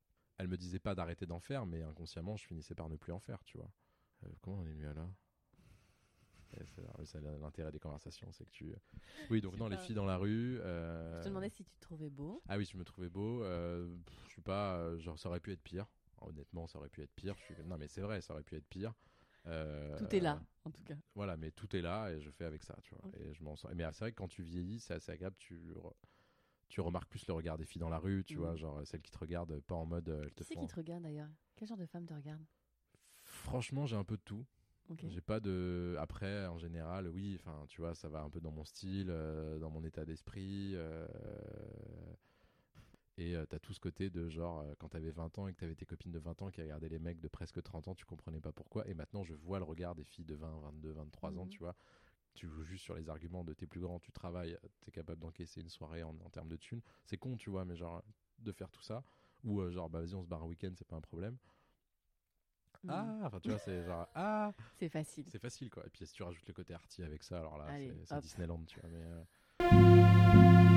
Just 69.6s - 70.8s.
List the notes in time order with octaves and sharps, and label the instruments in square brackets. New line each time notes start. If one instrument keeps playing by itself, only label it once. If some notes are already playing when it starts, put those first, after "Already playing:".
Already playing: [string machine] F4
[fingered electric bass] G#2 F3 G#3 C4
G#2 F3 G#3 C4